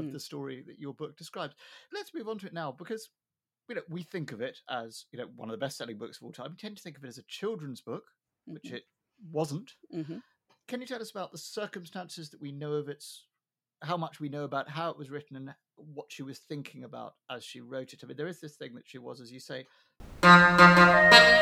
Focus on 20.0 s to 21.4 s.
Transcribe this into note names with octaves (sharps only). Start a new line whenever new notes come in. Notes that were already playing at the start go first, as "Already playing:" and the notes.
F3
F3
F3
F5
D#5
A#3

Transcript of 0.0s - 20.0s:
of the story that your book describes. Let's move on to it now, because you know we think of it as you know one of the best selling books of all time. We tend to think of it as a children's book, mm-hmm. which it wasn't. Mm-hmm. Can you tell us about the circumstances that we know of its, how much we know about how it was written and what she was thinking about as she wrote it? I mean, there is this thing that she was, as you say,